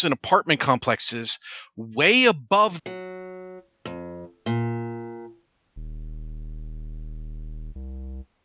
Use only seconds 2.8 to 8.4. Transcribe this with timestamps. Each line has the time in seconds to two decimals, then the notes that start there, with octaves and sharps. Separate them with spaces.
2.86 F#3
3.85 F2
4.46 A#2
5.76 D#1
7.75 C2